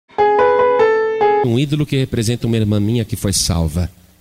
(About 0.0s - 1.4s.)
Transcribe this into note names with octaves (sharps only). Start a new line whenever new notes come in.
G#4
B4
B4
A4
G#4